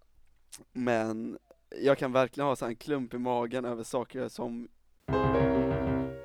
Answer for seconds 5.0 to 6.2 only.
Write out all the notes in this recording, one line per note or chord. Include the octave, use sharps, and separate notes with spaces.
C2 G#4 C5
C2
A#4 C#5
C2
C3
C2
C2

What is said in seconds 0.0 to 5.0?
Men jag kan verkligen ha så här en klump i magen över saker som